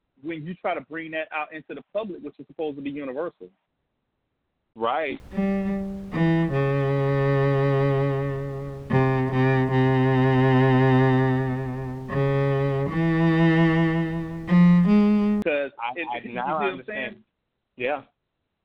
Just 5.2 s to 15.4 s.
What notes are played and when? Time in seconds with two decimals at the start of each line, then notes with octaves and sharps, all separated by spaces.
5.33 G3
6.13 E3
6.52 C#3
8.91 C3
9.31 C3
9.71 C3
12.10 C#3
12.89 E3
14.48 F3
14.88 G#3